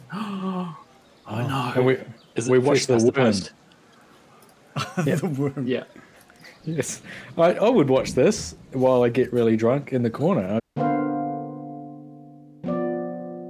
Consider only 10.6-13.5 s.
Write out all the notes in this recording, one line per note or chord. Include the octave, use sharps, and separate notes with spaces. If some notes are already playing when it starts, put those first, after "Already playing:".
D3 A#3 B3 B4 C5 F5
F3 B3 D5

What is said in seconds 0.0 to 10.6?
Oh no! And we Is we it watched first the past worm. post? The worm. Yeah. Yes, I, I would watch this while I get really drunk in the corner.